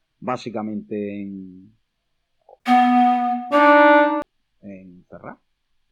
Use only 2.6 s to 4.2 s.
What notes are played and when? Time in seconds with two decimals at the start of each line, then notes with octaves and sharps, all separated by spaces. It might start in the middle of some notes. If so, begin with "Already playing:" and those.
2.67 B3
3.53 D4 D#4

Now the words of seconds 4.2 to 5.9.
cerrar.